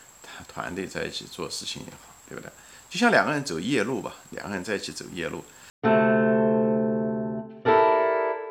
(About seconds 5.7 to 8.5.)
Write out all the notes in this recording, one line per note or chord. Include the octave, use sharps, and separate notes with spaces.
D2 C3 A3 C4
E4 G4 A4 A#4 D5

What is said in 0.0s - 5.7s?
团团队在一起做事情也好，对不对？就像两个人走夜路吧，两个人在一起走夜路，